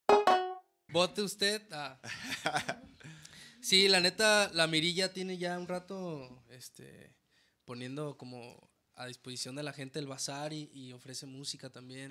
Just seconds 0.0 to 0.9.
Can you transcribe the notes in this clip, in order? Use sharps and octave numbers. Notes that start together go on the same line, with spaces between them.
G#4
F#4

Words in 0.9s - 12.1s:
Vote usted. ah. Sí, la neta, la mirilla tiene ya un rato este, poniendo como a disposición de la gente el bazar y, y ofrece música también.